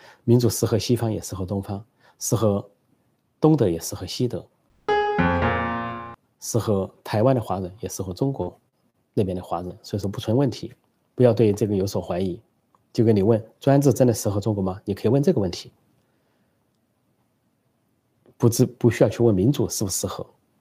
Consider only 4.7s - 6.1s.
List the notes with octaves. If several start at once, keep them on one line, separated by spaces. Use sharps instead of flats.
G#4
F2
A#2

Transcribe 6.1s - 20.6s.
适合台湾的华人，也适合中国那边的华人，所以说不存问题，不要对这个有所怀疑。就跟你问专制真的适合中国吗？你可以问这个问题，不知不需要去问民主适不适合，